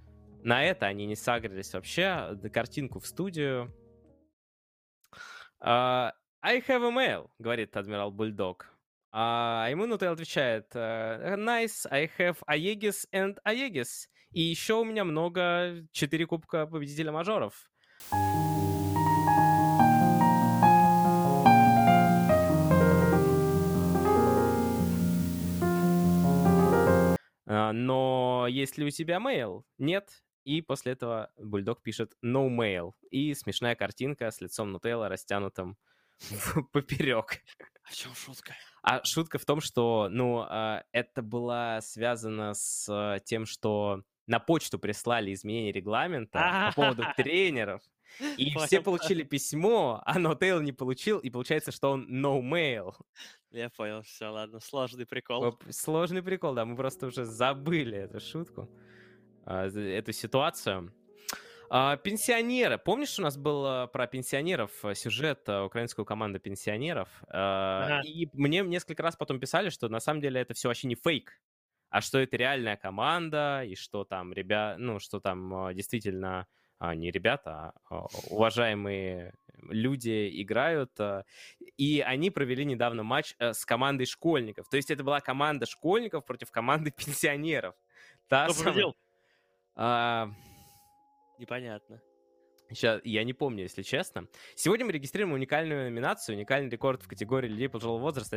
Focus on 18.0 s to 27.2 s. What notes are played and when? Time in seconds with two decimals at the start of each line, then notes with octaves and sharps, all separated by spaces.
18.12 G2 G#5
18.34 D#3
18.55 G2
18.75 G2
18.95 D#3 A#5
19.06 A#5
19.16 D#3
19.27 G#5
19.38 D#3 G#5
19.58 D#3
19.79 A#2 G5
20.01 F3
20.21 A#2 A#5
20.42 A#2
20.62 F3 G#5
20.83 F3
21.05 F3
21.25 C#3
21.45 A#2 G5
21.66 A#2
21.76 F5
21.87 F3 F5
22.08 F3
22.29 F2 D#5
22.49 D#3
22.70 F2 C5
22.81 A#4
22.91 C3 C5
23.02 A#4
23.12 D#3 G4
23.32 D#3
23.54 F2
23.74 F2
23.95 F3 G4
24.05 G#4
24.16 A#2 A#4
24.27 C5
24.36 F3 A#4
24.57 A#2
24.78 F2
24.99 F2
25.21 F2
25.41 F2
25.61 F2 F4
25.83 F3
26.03 F2
26.24 C#3
26.45 F2 G4
26.59 G#4
26.66 F3
26.73 A#4
26.86 F2 C5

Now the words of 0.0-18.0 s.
на это они не сагрились вообще. Картинку в студию. Uh, I have a mail, говорит адмирал Бульдог. А ему Нутел отвечает, nice, I have Aegis and Aegis. И еще у меня много 4 кубка победителя мажоров.